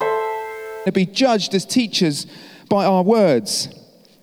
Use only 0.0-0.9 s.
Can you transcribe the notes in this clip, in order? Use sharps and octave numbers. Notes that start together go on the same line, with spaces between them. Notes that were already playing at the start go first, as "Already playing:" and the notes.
A4 C5 E5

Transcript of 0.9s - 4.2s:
to be judged as teachers by our words.